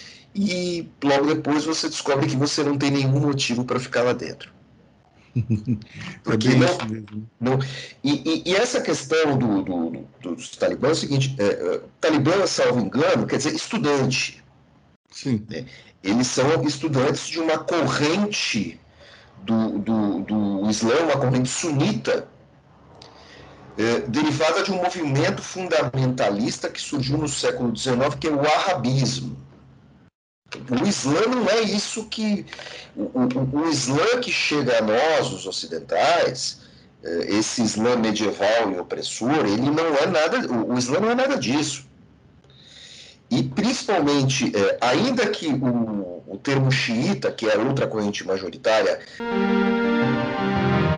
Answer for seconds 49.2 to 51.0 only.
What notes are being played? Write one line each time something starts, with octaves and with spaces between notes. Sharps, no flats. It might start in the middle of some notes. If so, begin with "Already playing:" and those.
Already playing: A#3
G3
A#3
A#3
D4
C3
C3
G3
F2
D#3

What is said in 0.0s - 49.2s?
e logo depois você descobre que você não tem nenhum motivo para ficar lá dentro. Porque é não, não, e, e, e, essa questão do, do, do, dos talibã é o seguinte: é, é, talibã, salvo engano, quer dizer estudante. Sim. Né? Eles são estudantes de uma corrente do, do, do Islã, uma corrente sunita, é, derivada de um movimento fundamentalista que surgiu no século XIX, que é o Wahhabismo. O Islã não é isso que. O, o, o Islã que chega a nós, os ocidentais, é, esse Islã medieval e opressor, ele não é nada. O Islã não é nada disso. E principalmente, é, ainda que o, o termo xiita, que é outra corrente majoritária,